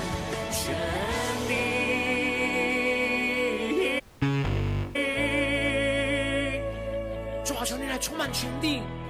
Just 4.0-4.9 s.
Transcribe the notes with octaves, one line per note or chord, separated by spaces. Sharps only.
C#3
G1